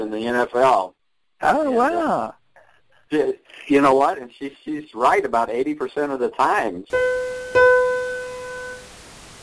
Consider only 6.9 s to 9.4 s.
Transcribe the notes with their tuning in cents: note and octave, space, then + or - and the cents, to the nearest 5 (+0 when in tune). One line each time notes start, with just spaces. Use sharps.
B4 +35
B4 +25